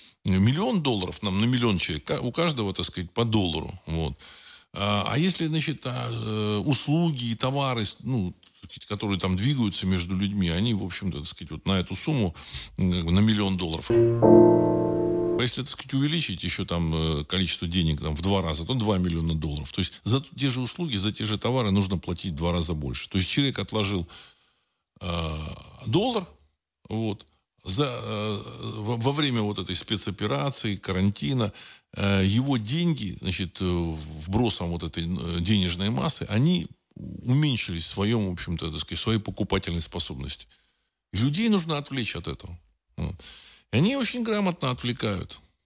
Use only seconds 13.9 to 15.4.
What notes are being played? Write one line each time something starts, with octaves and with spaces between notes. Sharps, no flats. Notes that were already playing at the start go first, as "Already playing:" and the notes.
Already playing: A#2
F3 A3 D#4 A#4